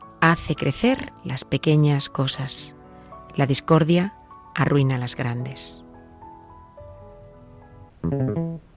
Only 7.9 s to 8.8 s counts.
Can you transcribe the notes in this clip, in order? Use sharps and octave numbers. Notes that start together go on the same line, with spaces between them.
E2
C#3
C3
G#2
E3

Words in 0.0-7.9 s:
hace crecer las pequeñas cosas, la discordia arruina las grandes.